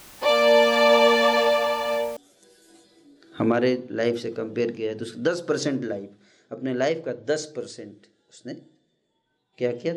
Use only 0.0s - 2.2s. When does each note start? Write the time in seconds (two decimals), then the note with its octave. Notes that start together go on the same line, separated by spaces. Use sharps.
0.22 A#3 D5 A5